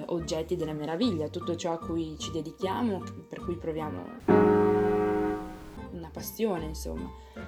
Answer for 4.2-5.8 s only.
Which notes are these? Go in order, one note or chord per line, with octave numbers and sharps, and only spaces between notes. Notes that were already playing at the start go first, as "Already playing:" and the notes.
G#2 F#3 G#3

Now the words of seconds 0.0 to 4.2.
oggetti della meraviglia, tutto ciò a cui ci dedichiamo, per cui proviamo